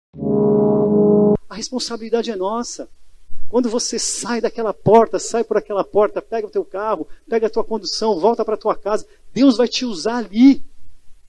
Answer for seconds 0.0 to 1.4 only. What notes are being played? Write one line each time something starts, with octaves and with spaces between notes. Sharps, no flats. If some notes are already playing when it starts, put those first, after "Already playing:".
D#2 C#3 G#3
F#2 D#3 G#3